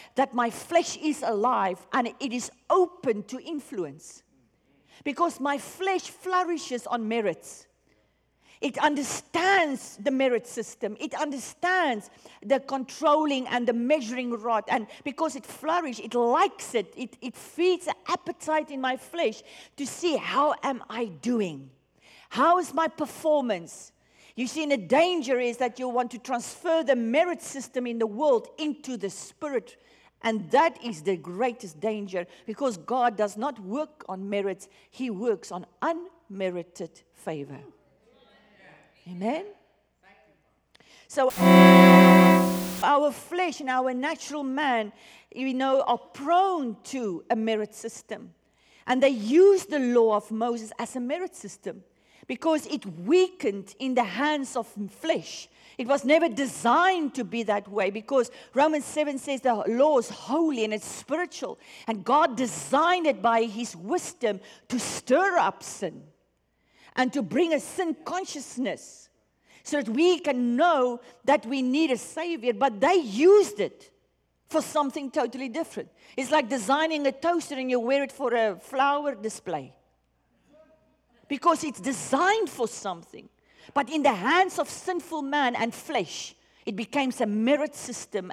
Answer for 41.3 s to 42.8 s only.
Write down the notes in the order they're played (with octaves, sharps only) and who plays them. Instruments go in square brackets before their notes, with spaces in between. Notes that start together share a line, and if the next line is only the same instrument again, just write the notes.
[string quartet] F#3 C4 E4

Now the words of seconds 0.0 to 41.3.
that my flesh is alive and it is open to influence. Because my flesh flourishes on merits. It understands the merit system. It understands the controlling and the measuring rod. And because it flourishes, it likes it. It, it feeds an appetite in my flesh to see how am I doing? How is my performance? You see, the danger is that you want to transfer the merit system in the world into the spirit. And that is the greatest danger because God does not work on merits, He works on unmerited favor. Amen? So